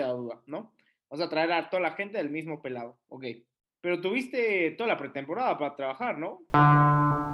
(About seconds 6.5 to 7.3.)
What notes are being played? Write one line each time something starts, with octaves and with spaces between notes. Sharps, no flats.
D3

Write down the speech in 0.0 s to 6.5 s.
la duda, ¿no? Vamos a traer a toda la gente del mismo pelado, ok. Pero tuviste toda la pretemporada para trabajar, ¿no?